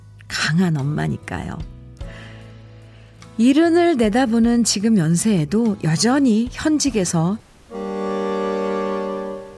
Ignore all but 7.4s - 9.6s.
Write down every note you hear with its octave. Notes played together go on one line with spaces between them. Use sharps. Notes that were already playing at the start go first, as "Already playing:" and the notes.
G3 A#3 D4 C#5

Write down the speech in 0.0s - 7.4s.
강한 엄마니까요. 이른을 내다보는 지금 연세에도 여전히 현직에서